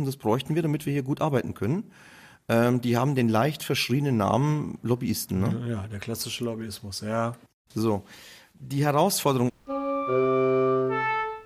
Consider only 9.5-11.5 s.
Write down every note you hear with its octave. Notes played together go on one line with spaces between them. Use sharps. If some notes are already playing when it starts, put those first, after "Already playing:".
C#4 D6
C3
A4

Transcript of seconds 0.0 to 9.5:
und das bräuchten wir, damit wir hier gut arbeiten können. Ähm, die haben den leicht verschriebenen Namen Lobbyisten. Ne? Ja, der klassische Lobbyismus, ja. So. Die Herausforderung